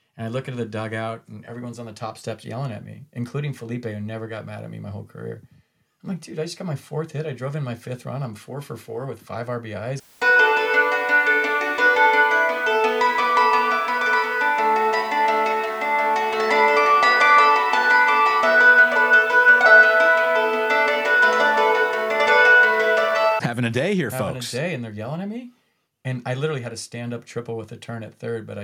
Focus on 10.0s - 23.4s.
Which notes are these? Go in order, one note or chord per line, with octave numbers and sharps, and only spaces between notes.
F#4 B4
D4 A4
A4 B4
D4
F#4
D4
A4
D4
F#4
D4 B4
A4
D4
E4
B3
A4
B3
E4 B5
B3 D6
A4 B5
B3 D6
E4 D6
B3 B5
A4 D6
B5
B3
D4
A3
F#4
A3 B5
D4
A3
F#4
A3
D4
A3
F#4
A3
A5
D4 B5
A4
D6
F#4
B3 B5
D4 D6
A4 B5
F#4 B5
B3 A5
D4 B5
A4 D6
F#4 B5
B3 E5
E4 B4
B3
D5
A4 B4
B3 A4
E4 B4
B3 D5
F#5
A4 E5
B3
E4
B3
A4
B3
D4 E5
A4 D5
F#4 B4
A3 B4
E5
D4 D5
A4 B4
F#4
A3
D4
D5
A4 B4
F#4
A3
E4 B4
A3 D5
A4 E5